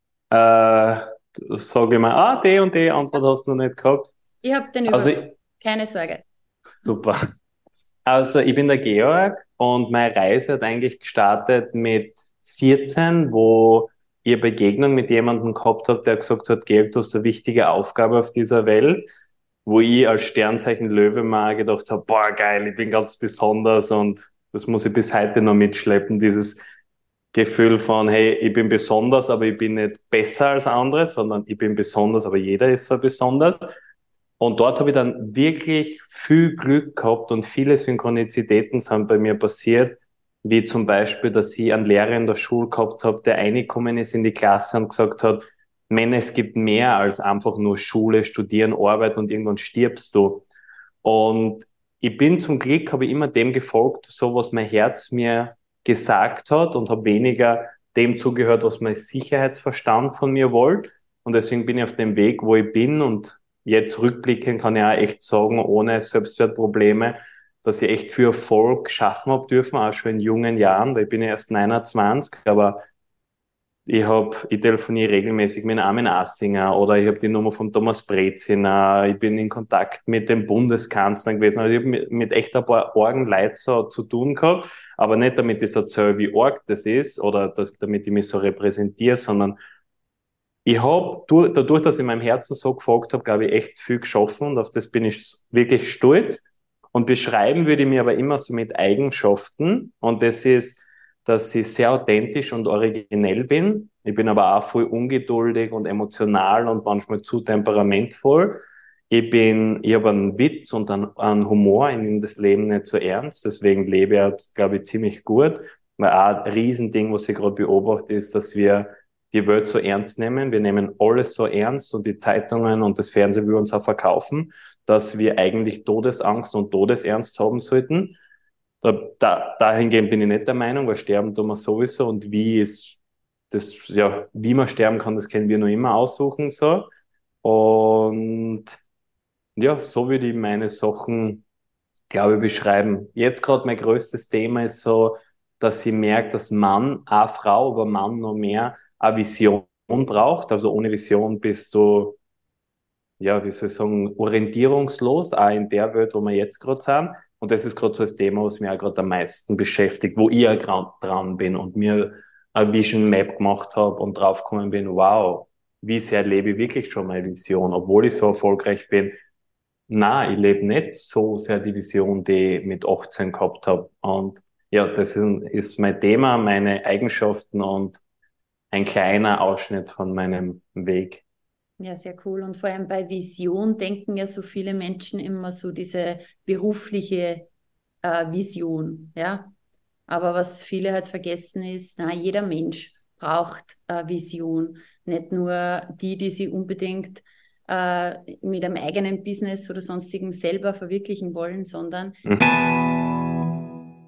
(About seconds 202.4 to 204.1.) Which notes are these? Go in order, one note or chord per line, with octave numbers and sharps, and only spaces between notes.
E2 B2 B4 G#5 A5